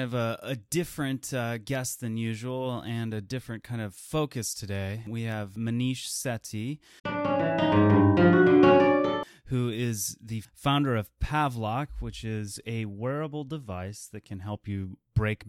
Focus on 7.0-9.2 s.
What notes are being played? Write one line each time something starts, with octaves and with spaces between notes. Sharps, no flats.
D4
C#4
E3
D#4
G#2
G2
F3
F#4
D3
C#4
D5
A4